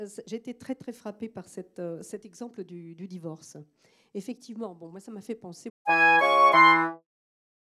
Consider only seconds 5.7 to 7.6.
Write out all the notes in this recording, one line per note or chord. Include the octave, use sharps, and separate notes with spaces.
E3 G#5
G#3 C#4 F4 C#6
E3 C6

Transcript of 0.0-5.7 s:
j'ai été très très frappée par cette, cet exemple du, du divorce. Effectivement, bon, moi ça m'a fait penser.